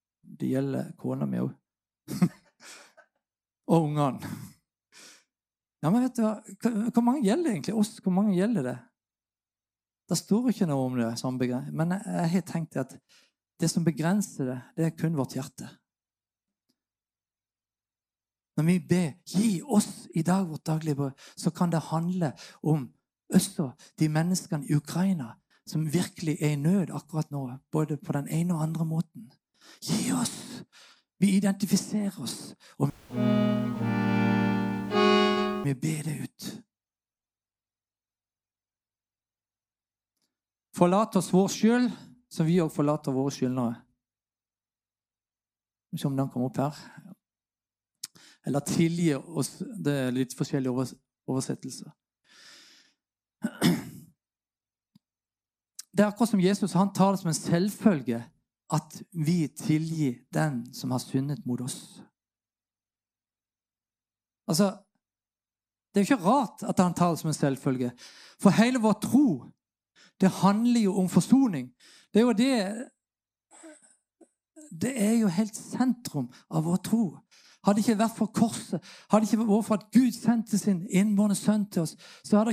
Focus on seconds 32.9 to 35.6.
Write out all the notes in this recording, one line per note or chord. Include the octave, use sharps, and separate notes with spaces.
B2 G#3
A#2 G3 D4
G#3 F#4 G#4